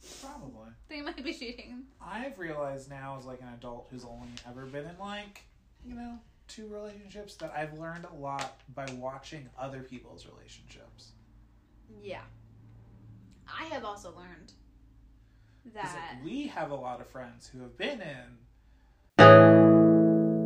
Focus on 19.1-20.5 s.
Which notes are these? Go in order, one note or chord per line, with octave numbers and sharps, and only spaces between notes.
A2 E3 G#4 D#5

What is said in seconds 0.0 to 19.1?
Probably. They might be cheating. I've realized now as like an adult who's only ever been in like, you know, two relationships that I've learned a lot by watching other people's relationships. Yeah. I have also learned that. like, we have a lot of friends who have been in